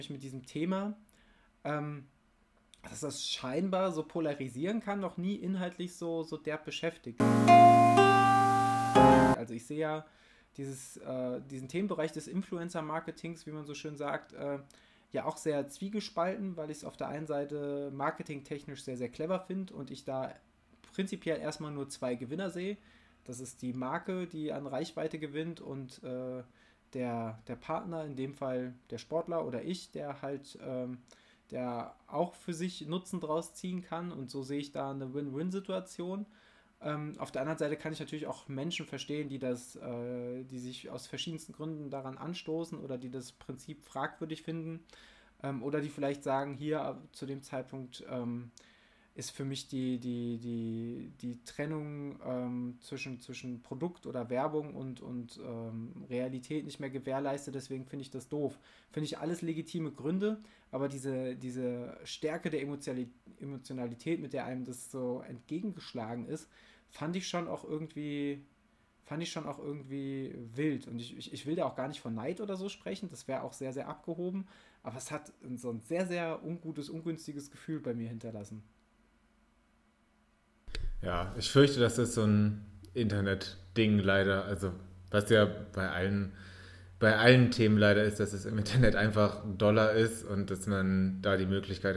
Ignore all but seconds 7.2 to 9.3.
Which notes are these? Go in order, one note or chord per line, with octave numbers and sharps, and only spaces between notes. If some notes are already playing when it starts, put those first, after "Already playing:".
Already playing: A#2 G#3 C#4
F4
G4
C#2 C3 F3 G#3 C4 G#4
C5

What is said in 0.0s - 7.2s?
mich mit diesem Thema, ähm, dass das scheinbar so polarisieren kann, noch nie inhaltlich so, so derb beschäftigt.